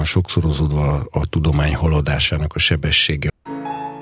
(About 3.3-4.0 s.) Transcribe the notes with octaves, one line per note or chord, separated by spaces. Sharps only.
C#3 E3 A3 C#4 A#5
G#5
A5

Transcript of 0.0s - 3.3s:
sokszorozódva a, a tudomány haladásának a sebessége,